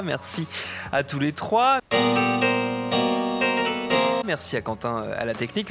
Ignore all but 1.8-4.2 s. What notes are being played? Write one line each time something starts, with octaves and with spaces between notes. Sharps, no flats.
A#2 G3 B3 G#4 A#4
G4 A4
A#4 C5
B2 G3 A#3
A#4 C5
A#4
A4 B4
C3 F3 A#3 G#4 A#4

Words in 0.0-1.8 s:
Merci à tous les trois.